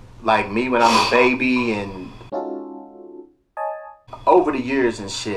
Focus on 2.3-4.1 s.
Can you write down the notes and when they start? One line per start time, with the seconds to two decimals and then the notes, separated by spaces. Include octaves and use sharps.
2.32 G#3 C#4 D#4 F4 F#4 A4
3.57 C#5 D#5 G#5 A5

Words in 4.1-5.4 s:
over the years and shit.